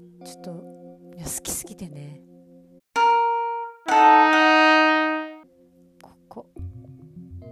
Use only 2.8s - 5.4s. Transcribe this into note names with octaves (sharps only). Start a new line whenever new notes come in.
A#4
D#4 A4 F#5
F#5